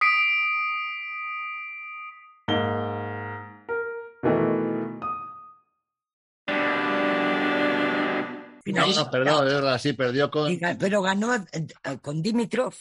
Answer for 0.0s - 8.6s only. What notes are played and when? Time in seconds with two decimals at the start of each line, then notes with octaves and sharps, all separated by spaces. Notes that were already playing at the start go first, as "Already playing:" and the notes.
0.01 D#6 B6 C7 D7
2.48 G#2 A#3 G7
3.69 A#4
4.23 B2 D#3 E3 A3
5.02 D#6
6.48 B2 G3 D4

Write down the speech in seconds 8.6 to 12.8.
No, perdón, es verdad, sí, perdió con... Pero ganó eh, con Dimitrov.